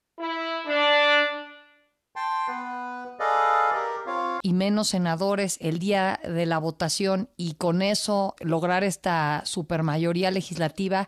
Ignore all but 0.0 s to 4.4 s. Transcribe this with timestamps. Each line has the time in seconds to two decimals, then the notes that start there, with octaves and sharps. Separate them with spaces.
0.20 E4
0.67 D4
2.16 G5 A5 C6
2.48 B3 B4
3.20 G#4 A4 B4 D5 D#5 F5
3.74 G4 A#4
4.06 C4 F4 C#5 F5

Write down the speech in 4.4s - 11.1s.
y menos senadores el día de la votación y con eso lograr esta supermayoría legislativa,